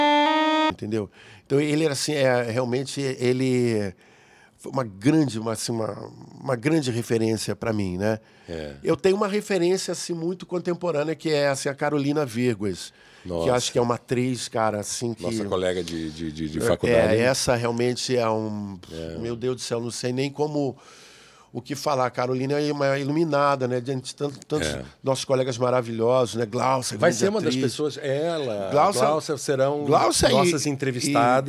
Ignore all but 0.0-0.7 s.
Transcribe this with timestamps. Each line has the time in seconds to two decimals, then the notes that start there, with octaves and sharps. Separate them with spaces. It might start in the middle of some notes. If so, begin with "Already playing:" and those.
Already playing: D4
0.26 D#4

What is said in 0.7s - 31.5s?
entendeu? Então ele era assim, é, realmente ele foi uma grande, uma, assim, uma, uma grande referência para mim, né? É. Eu tenho uma referência assim muito contemporânea que é assim, a Carolina Virgues, que Nossa. acho que é uma atriz, cara, assim que Nossa colega de, de, de, de faculdade. é, essa realmente é um. Meu Deus do céu, não sei nem como o que falar. A Carolina é uma iluminada, né? Diante de tanto- tantos É. nossos colegas maravilhosos, né? Glaucia, Vai ser uma das atriz. pessoas. Ela, Glaucia- Glaucia, serão Glaucia e- nossas entrevistadas.